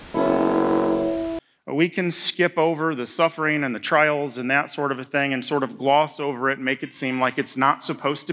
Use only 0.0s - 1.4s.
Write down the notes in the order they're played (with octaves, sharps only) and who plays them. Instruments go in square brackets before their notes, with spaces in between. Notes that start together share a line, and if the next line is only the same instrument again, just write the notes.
[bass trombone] F#1 [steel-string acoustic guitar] B3 C#4 A4 [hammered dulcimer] E4